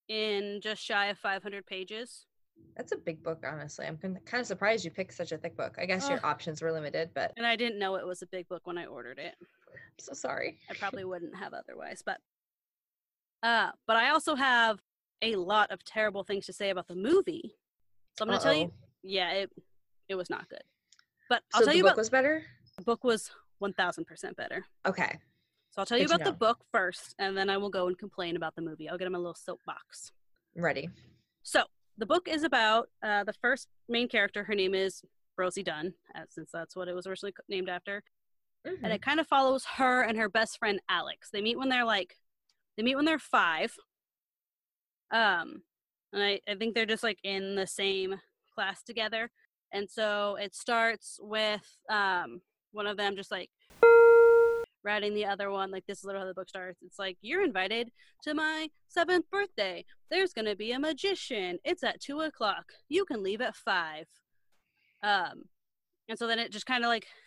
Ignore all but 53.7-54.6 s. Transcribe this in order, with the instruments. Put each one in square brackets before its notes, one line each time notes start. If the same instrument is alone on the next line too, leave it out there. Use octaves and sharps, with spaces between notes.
[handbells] A#4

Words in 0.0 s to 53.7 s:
in just shy of 500 pages. That's a big book, honestly. I'm kind of surprised you picked such a thick book. I guess your options were limited, but And I didn't know it was a big book when I ordered it. I'm so sorry. I probably wouldn't have otherwise, but uh but I also have a lot of terrible things to say about the movie. So I'm going to tell you yeah, it it was not good. But I'll So tell the you book about was better? the book was 1000% better. Okay. So I'll tell you Good about the book first and then I will go and complain about the movie. I'll get him a little soapbox. Ready. So the book is about uh, the first main character. Her name is Rosie Dunn, uh, since that's what it was originally named after. Mhm. And it kind of follows her and her best friend Alex. They meet when they're like, they meet when they're five. Um, and I, I think they're just like in the same class together. And so it starts with um, one of them just like